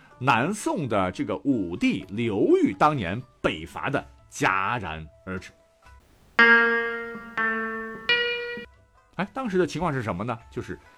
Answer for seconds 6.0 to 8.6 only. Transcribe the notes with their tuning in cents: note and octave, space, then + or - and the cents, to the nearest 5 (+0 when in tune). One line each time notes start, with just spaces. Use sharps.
A#3 -10
A3 +20
A#4 +45